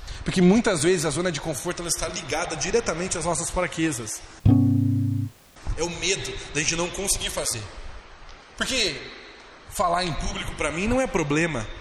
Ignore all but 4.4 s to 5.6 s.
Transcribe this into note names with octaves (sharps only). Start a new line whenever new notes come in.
G#2 C3 B3 C#4